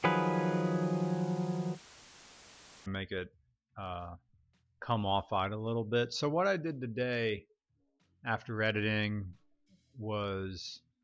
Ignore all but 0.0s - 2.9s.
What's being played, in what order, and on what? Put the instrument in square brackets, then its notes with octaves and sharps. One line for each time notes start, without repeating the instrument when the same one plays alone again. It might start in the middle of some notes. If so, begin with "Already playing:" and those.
[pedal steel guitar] D#3 F3 F#3 G#4 B4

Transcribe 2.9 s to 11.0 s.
make it uh, come off it a little bit. So what I did today after editing was